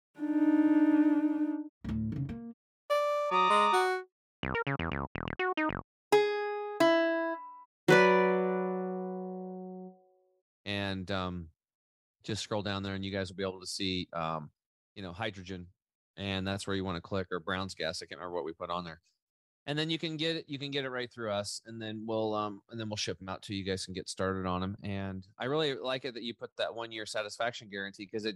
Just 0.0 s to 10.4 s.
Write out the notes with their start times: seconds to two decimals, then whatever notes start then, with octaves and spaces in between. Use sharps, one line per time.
0.20 D4 D#4
1.84 D2 A2
2.12 F1 C#3
2.29 A#3
2.90 D5
3.31 F#3 D5 A#5 D#6
3.50 G#3
3.73 F#4
4.43 C2
4.55 A#4
4.67 C#3
4.79 E2
4.92 C#2
5.15 E1
5.27 D#1
5.39 F#4
5.57 D#4
5.69 F#1
6.12 G#4
6.80 E4
7.88 F#3 B4 D5